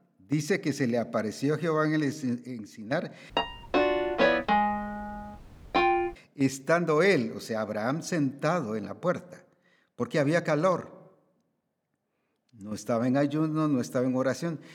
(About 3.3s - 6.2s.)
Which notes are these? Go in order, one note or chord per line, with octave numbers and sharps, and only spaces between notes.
A#5
D4 F4 F#4
F3 B3 E4 C#5 D5
G#3
F4 G5